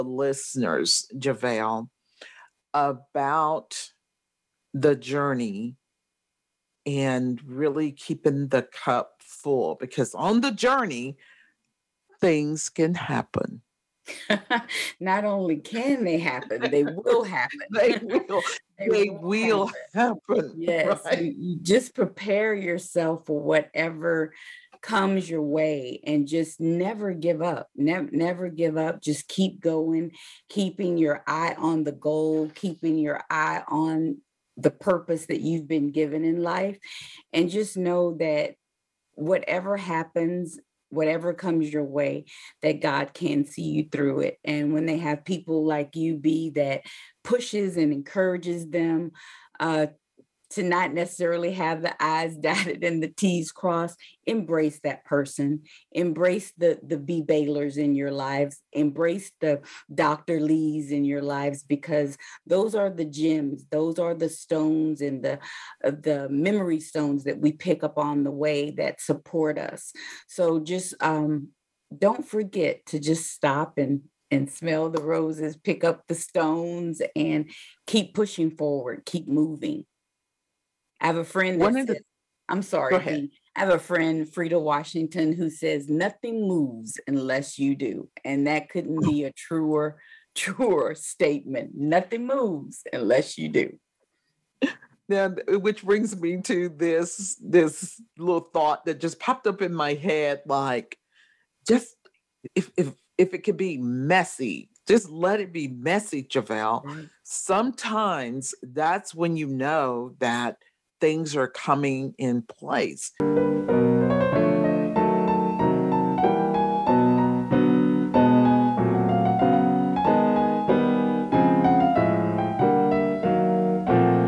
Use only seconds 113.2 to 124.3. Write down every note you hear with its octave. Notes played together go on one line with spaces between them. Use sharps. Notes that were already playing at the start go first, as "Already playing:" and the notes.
Already playing: D3 G3 A#3
B4
B2 F#3 B3 A#4
C5
C#5
C5
D3 F3 A3 C#5
D#5
D#3 F#3 A3 A5
A5
C3 D#3 F#3 A#5
A5
F#5
E3 G3 A#3 G5
G#5
B2 F#3 B3 A5
A#5
D3 F#3 B3
B2 G#3 B3 A5
G#5
A#2 F#3 A3 C4
F#5
F5
F#5
C#3 F#3 B3 F5
F#5
G#5
D#3 G#3 B3 A5
G#5
D#3 G3 B3
C#3 F3 G#3 C4 G#5
F#5
F5
A2 F3 G#3 E5
G5
D3 G3 A#3 F#5
E5
D#3 F#3 A#3 F5
A#2 F3 A3 C4 F#5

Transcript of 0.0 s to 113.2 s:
listeners, Javelle, about the journey and really keeping the cup full because on the journey, things can happen. Not only can they happen, they will happen. they will. they, they will, will happen. happen. Yes. Right? You, you just prepare yourself for whatever comes your way and just never give up. Never never give up. Just keep going, keeping your eye on the goal, keeping your eye on the purpose that you've been given in life and just know that whatever happens whatever comes your way, that God can see you through it. And when they have people like you be that pushes and encourages them uh, to not necessarily have the I's dotted and the T's crossed, embrace that person. Embrace the, the B. Baylors in your lives. Embrace the Dr. Lees in your lives because those are the gems. Those are the stones and the, uh, the memory stones that we pick up on the way that support us. So just um, don't forget to just stop and and smell the roses, pick up the stones, and keep pushing forward, keep moving. I have a friend that says, the, I'm sorry. I have a friend, Frida Washington, who says nothing moves unless you do. And that couldn't be a truer, truer statement. Nothing moves unless you do. Now, which brings me to this this little thought that just popped up in my head, like, just if if if it could be messy, just let it be messy, Javelle. Right. Sometimes that's when you know that things are coming in place.